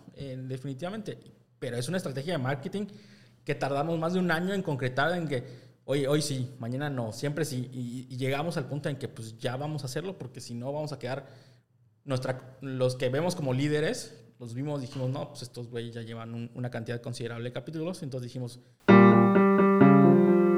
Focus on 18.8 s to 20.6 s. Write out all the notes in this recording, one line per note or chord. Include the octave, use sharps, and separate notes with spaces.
A#2 G3
G3
G3
G3
C#3 G3
F3
F3